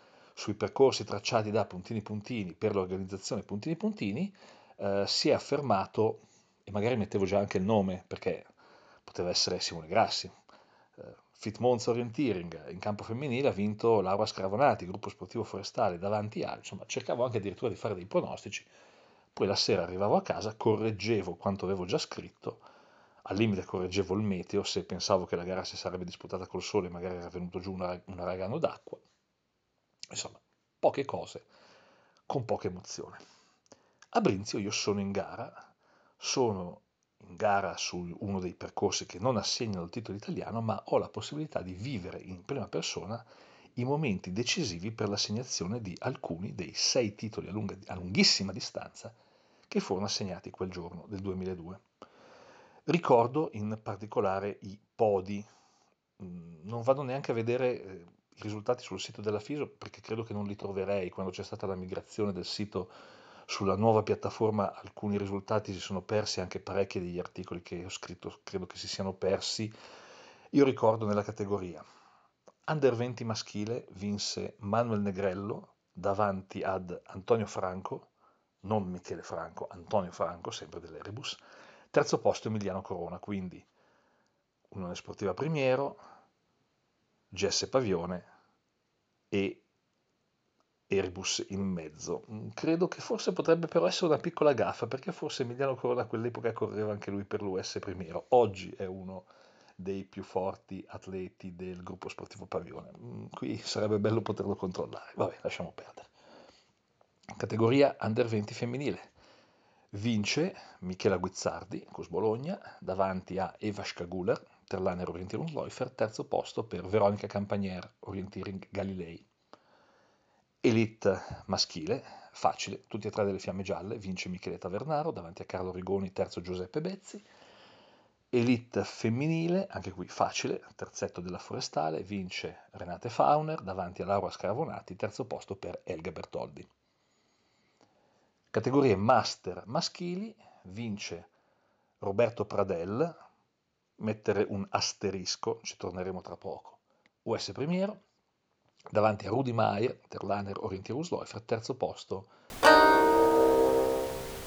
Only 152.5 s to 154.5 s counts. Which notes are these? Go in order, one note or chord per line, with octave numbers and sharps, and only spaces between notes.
C2 F#3 D4 D#4